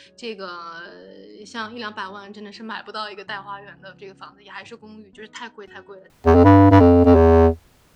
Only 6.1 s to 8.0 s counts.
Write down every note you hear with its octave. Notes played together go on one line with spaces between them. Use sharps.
E2
F2
G2
G2
F2
F2
E2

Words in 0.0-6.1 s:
这个像一两百万真的是买不到一个带花园的这个房子，也还是公寓，就是太贵太贵了。